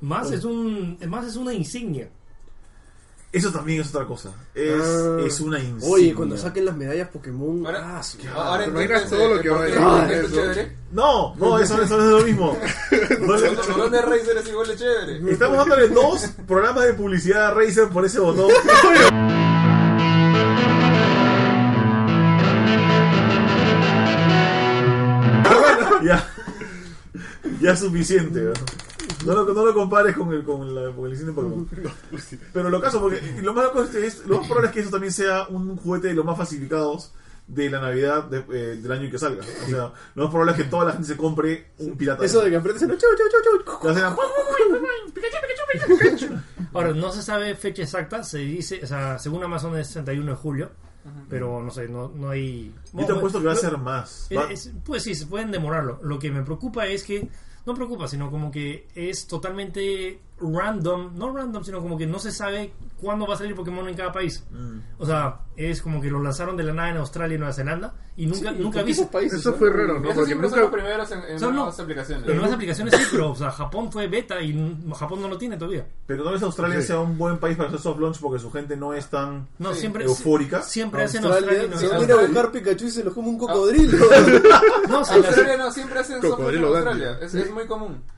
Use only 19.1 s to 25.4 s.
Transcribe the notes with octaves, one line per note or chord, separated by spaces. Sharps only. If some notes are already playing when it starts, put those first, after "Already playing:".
Already playing: A2
E3
A2
E3
A2 A3
B3
E3
B3
A3
B2 G3
B2
A2
E3
F#3
A2 G3
A3
E3
A3
A2 G3
G3
E3 G3
B3
A3
A2 G4
E4
E3
F#4
B2
B2
A2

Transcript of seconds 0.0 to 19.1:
más es un más es una insignia. Eso también es otra cosa, es, Ah. es una insignia. Oye, cuando saquen las medallas Pokémon. Ahora- ah, su- Ahora ¿te entiendes imaginas todo lo que va a es eso? chévere. No, no, eso, eso no es lo mismo. No botones de Razer es igual de chévere. Estamos dándole dos programas de publicidad a Razer por ese botón.